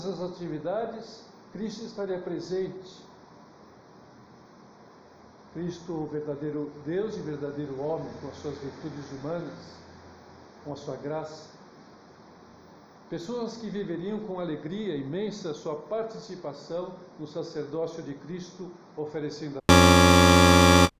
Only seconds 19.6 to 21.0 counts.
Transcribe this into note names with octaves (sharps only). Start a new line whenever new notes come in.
F2 C#4 D6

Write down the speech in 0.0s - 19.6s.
as atividades Cristo estaria presente. Cristo, o verdadeiro Deus e verdadeiro homem, com as suas virtudes humanas, com a sua graça. Pessoas que viveriam com alegria imensa sua participação no sacerdócio de Cristo, oferecendo